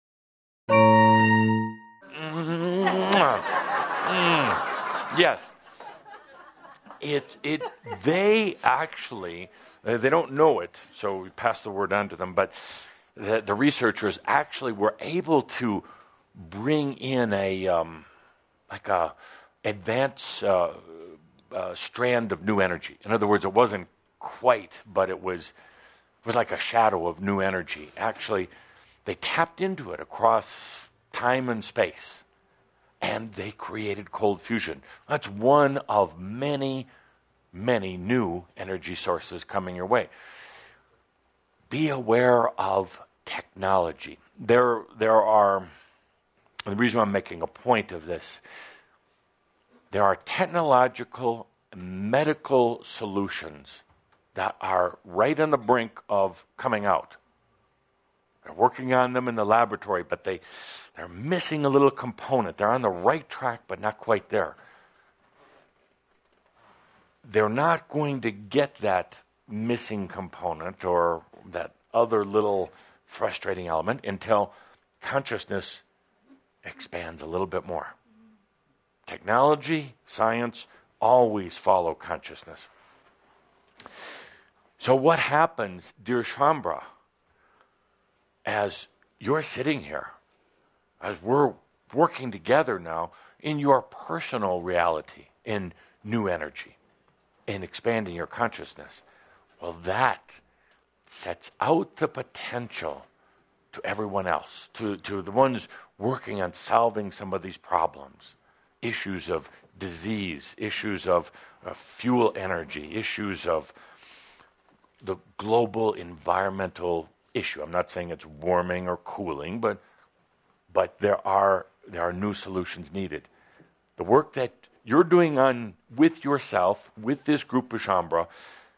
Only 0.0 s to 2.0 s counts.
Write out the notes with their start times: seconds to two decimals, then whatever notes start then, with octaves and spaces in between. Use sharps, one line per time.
0.70 A2 C#5 A#5 C#6 D7
1.20 A#6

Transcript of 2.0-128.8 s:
Mm. Mm. Yes. It, it, they actually, uh, they don't know it, so we pass the word on to them, but the, the researchers actually were able to bring in a, um, like a advanced uh, uh, strand of new energy. In other words, it wasn't quite, but it was, it was like a shadow of new energy. Actually, they tapped into it across time and space, and they created cold fusion. That's one of many, many new energy sources coming your way. Be aware of technology. There, there are, the reason I'm making a point of this, there are technological medical solutions that are right on the brink of coming out. They're working on them in the laboratory, but they, they're missing a little component. They're on the right track, but not quite there. They're not going to get that missing component or that other little frustrating element until consciousness expands a little bit more. Technology, science always follow consciousness. So, what happens, dear Shaumbra, as you're sitting here, as we're working together now in your personal reality, in new energy, in expanding your consciousness? Well, that sets out the potential to everyone else, to, to the ones working on solving some of these problems issues of disease, issues of uh, fuel energy, issues of the global environmental issue. I'm not saying it's warming or cooling, but but there are there are new solutions needed. The work that you're doing on with yourself, with this group of Shaumbra,